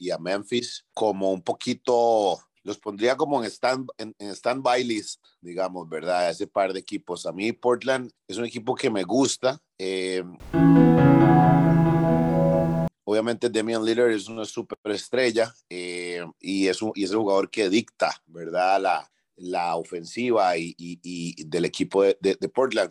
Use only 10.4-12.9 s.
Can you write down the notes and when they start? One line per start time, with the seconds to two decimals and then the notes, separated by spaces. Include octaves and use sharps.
10.54 E3 C#4
10.76 B3 E4
10.97 C#3 E4
11.20 E3 F#5
11.42 C#3 E5
11.64 E3
11.71 E5
11.86 E3
12.00 E5
12.08 B3
12.29 E3 C#5
12.52 E3 E5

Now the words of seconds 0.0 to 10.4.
y a, Memphis como un poquito los pondría como en stand en, en stand-by list, digamos, ¿verdad? Ese par de equipos. A mí Portland es un equipo que me gusta. Eh,